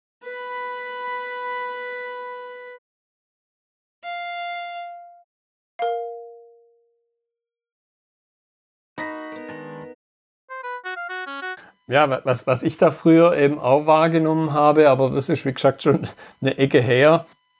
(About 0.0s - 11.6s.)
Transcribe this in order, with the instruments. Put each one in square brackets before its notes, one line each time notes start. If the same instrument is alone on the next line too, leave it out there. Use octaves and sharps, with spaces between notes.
[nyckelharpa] B4 B5
[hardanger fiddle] F5
[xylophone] A#4 F5
[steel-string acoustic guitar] A#3 [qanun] D#4 [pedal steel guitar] F#4 [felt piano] B5 A#6 B6
[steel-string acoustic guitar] B3 A#4
[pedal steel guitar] D#3 G#3 D4
[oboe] C5
B4
F#4
F5
F#4
C#4
F#4